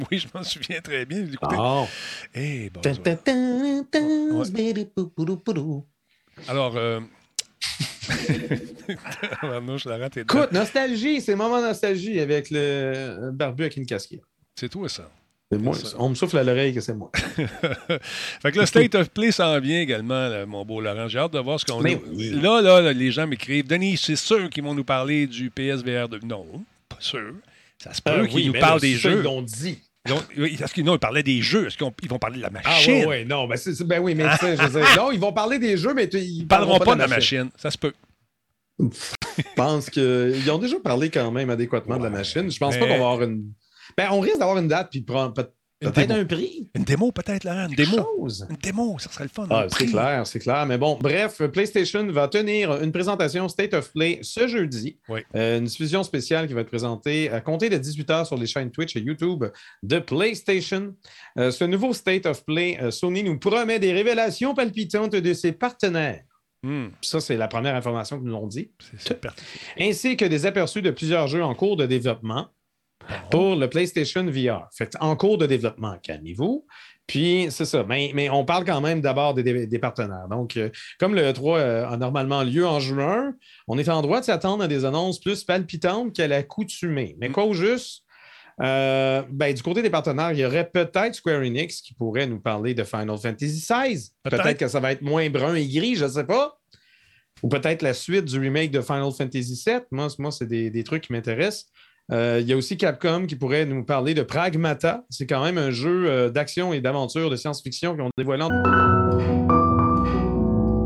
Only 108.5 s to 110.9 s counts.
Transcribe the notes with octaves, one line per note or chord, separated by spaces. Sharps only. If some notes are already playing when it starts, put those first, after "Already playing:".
Already playing: F#2 B3 F#6
F#3 E6
F#6
E6
F#2
E2
B3
E3 D6
E2
D6
B1
F#3
A2
B1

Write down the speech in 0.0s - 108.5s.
Oui, je m'en souviens très bien. Écoutez. Eh, bon, Ouais. pou. Alors, euh... Arnaud, je la rate. t'es dedans. Écoute, nostalgie, c'est moment nostalgie avec le barbu avec une casquette. C'est toi, ça. C'est moi, on me souffle à l'oreille que c'est moi. fait que le State of Play s'en vient également, là, mon beau Laurent. J'ai hâte de voir ce qu'on a. Oui. Là, là, là, les gens m'écrivent Denis, c'est sûr qu'ils vont nous parler du PSVR 2. Non, pas sûr. Ça se peut Euh, qu'ils oui, nous parlent des jeux. Ils l'ont dit. Ils ont- oui, Est-ce qu'ils non, ils parlaient des jeux? Est-ce qu'ils vont parler de la Ah, machine? ouais, ouais, non, ben, c'est- ben oui, mais tu sais, je veux dire, non, ils vont parler des jeux, mais tu- ils Ils parleront pas de la machine. machine. Ça se peut. Je pense qu'ils ont déjà parlé quand même adéquatement de la machine. Je pense Mais- pas qu'on va avoir une. Ben, on risque d'avoir une date, puis peut-être un prix? Une démo, peut-être, Laurent. Une démo. chose. Une démo, ça serait le fun. Ah, c'est clair, c'est clair. Mais bon, bref, PlayStation va tenir une présentation State of Play ce jeudi. Oui. Euh, une diffusion spéciale qui va être présentée à compter de 18h sur les chaînes Twitch et YouTube de PlayStation. Euh, ce nouveau State of Play, euh, Sony nous promet des révélations palpitantes de ses partenaires. Hmm, Ça, c'est la première information qu'ils nous l'ont dit. c'est super. Ainsi que des aperçus de plusieurs jeux en cours de développement pour le PlayStation VR. Fait en cours de développement, calmez-vous. Puis, c'est ça. Mais, mais on parle quand même d'abord des, des- des partenaires. Donc, euh, comme le E3 euh, a normalement lieu en juin, on est en droit de s'attendre à des annonces plus palpitantes qu'à l'accoutumée. Mais quoi au juste, Euh, ben, du côté des partenaires, il y aurait peut-être Square Enix qui pourrait nous parler de Final Fantasy XVI. Peut-être. Que ça va être moins brun et gris, je ne sais pas. Ou peut-être la suite du remake de Final Fantasy VII. Moi, moi c'est des, des trucs qui m'intéressent. Euh, il y a aussi Capcom qui pourrait nous parler de Pragmata. C'est quand même un jeu euh, d'action et d'aventure de science-fiction qu'ils ont dévoilé en